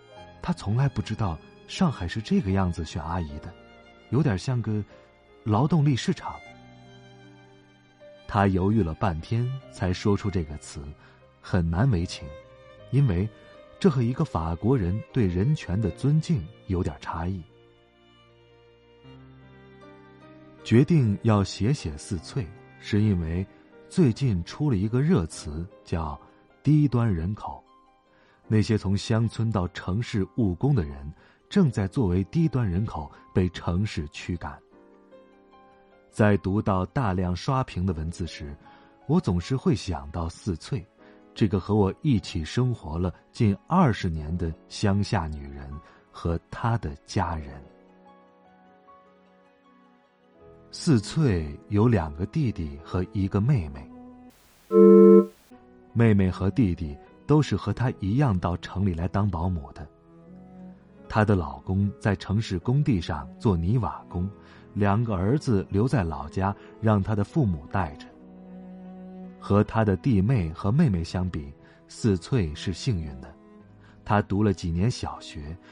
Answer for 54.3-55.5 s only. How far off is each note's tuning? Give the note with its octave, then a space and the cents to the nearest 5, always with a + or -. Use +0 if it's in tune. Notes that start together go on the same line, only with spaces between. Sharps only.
G3 +0 F4 +0 A4 +0